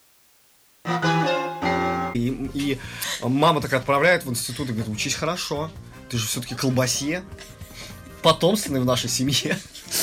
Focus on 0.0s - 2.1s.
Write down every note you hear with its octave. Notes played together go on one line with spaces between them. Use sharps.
A#2 E3 A#3
D#3 G4 B4 G#5 F#6
C#4 F4 C5
F2 A#2 C#4 G4 C7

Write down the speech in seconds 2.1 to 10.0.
И, и мама так отправляет в институт и говорит, учись хорошо. Ты же все-таки колбасье. Потомственный в нашей семье.